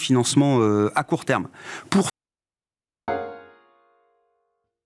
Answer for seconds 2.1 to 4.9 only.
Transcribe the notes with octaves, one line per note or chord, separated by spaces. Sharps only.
F4 G#4 A#4 C#5 F5 F#5